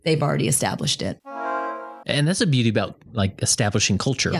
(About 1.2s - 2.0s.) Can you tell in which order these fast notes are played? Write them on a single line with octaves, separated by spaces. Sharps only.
C#4 A#3 E4 A#4 C5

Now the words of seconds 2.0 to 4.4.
And that's the beauty about like establishing culture, Yeah.